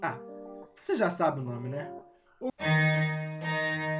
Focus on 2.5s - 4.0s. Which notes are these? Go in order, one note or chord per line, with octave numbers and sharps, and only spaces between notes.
D#3 D#4
D#3 D#4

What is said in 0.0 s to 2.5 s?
Ah, você já sabe o nome, né? O